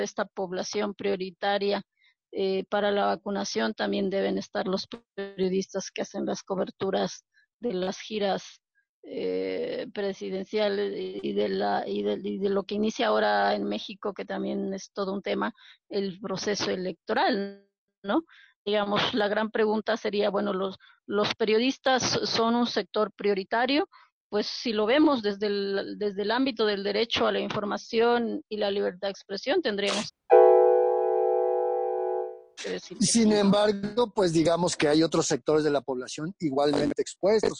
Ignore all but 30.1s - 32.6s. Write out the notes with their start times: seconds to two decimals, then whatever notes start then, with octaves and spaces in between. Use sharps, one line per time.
30.30 F#4 A4 B4 E5 G5 G#5